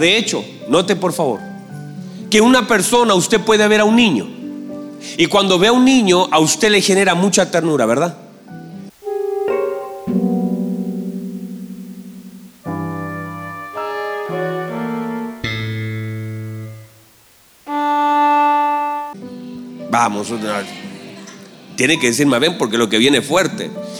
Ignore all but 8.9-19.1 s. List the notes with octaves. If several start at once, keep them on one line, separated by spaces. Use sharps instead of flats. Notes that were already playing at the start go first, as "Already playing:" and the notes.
G4 G#4
A#4 C5 C#5
F#3 G3 A#3 B3
G2 E3 D5
G#4 D#5 A#5 E6
E3 F#4 C#5
A3 A#3
A2
D4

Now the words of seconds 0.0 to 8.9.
De hecho, note por favor, que una persona, usted puede ver a un niño, y cuando ve a un niño, a usted le genera mucha ternura, ¿verdad?